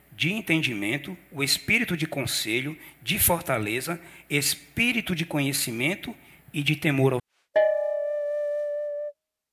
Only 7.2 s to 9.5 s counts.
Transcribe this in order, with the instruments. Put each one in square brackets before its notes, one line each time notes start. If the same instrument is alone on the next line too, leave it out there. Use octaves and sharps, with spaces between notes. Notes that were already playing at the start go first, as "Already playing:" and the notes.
[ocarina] D5 [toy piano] D#5 G#5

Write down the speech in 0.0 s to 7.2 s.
de entendimento, o espírito de conselho, de fortaleza, espírito de conhecimento e de temor ao